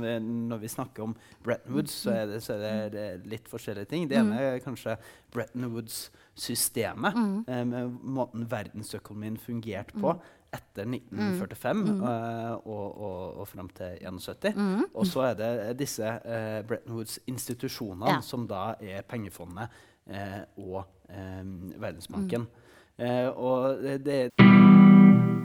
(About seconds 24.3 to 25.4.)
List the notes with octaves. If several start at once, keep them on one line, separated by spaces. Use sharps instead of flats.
B2 E3 G3